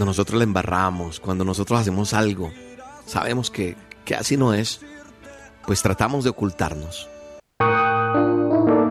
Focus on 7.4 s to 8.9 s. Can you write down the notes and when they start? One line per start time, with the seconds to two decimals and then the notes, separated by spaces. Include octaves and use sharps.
7.60 A2 A#4 G5 C#6 D#6 F#6
8.14 D4 F4
8.50 D#4 E4
8.67 A#3 A4 D5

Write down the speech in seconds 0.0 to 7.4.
nosotros le embarramos, cuando nosotros hacemos algo, sabemos que, que así no es, pues tratamos de ocultarnos.